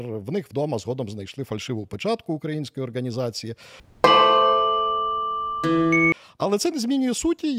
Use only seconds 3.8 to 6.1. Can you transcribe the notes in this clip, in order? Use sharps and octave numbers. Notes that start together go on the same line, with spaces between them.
A3 C5 D6 F#7
E3
C#7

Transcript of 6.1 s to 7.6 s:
Але це не змінює суті.